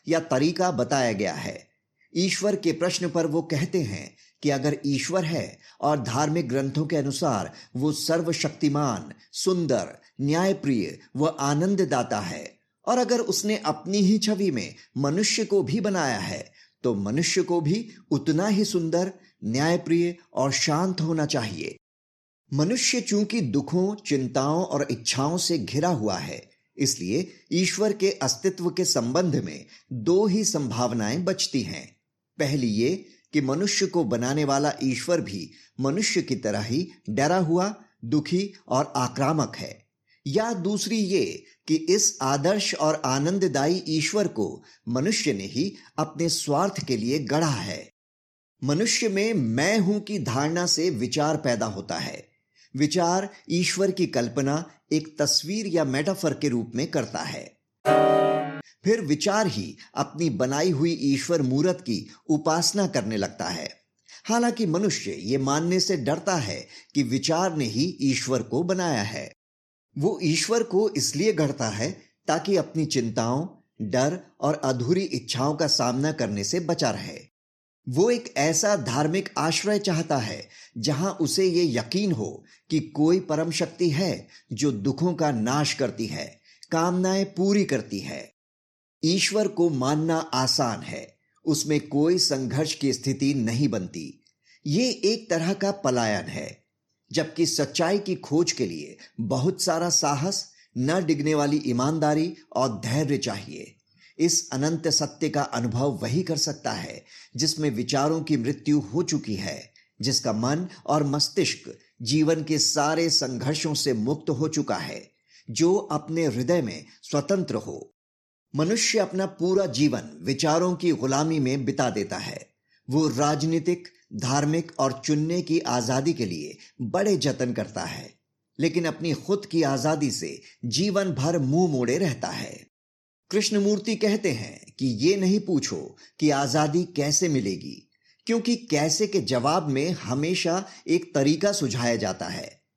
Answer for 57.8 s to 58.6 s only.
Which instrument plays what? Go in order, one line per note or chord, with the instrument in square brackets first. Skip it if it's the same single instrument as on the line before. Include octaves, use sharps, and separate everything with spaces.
[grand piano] D3 D#3 C#4 [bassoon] G3 [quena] D#5 [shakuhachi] F#5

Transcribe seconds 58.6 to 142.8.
फिर विचार ही अपनी बनाई हुई ईश्वर मूर्त की उपासना करने लगता है। हालाँकि मनुष्य ये मानने से डरता है कि विचार ने ही ईश्वर को बनाया है। वो ईश्वर को इसलिए गढ़ता है ताकि अपनी चिंताओं, डर और अधूरी इच्छाओं का सामना करने से बचा रहे। वो एक ऐसा धार्मिक आश्रय चाहता है जहाँ उसे ये यकीन हो कि कोई परम शक्ति है जो दुखों का नाश करती है, कामनाएँ पूरी करती है। ईश्वर को मानना आसान है। उसमें कोई संघर्ष की स्थिति नहीं बनती। ये एक तरह का पलायन है, जबकि सच्चाई की खोज के लिए बहुत सारा साहस, न डिगने वाली ईमानदारी और धैर्य चाहिए। इस अनंत सत्य का अनुभव वही कर सकता है, जिसमें विचारों की मृत्यु हो चुकी है, जिसका मन और मस्तिष्क जीवन के सारे संघर्षों से मुक्त हो चुका है, जो अपने हृदय में स्वतंत्र हो। मनुष्य अपना पूरा जीवन विचारों की गुलामी में बिता देता है। वो राजनीतिक, धार्मिक और चुनने की आज़ादी के लिए बड़े जतन करता है, लेकिन अपनी खुद की आज़ादी से जीवन भर मुँह मोड़े रहता है। कृष्णमूर्ति कहते हैं कि ये नहीं पूछो कि आज़ादी कैसे मिलेगी, क्योंकि कैसे के जवाब में हमेशा एक तरीका सुझाया जाता है।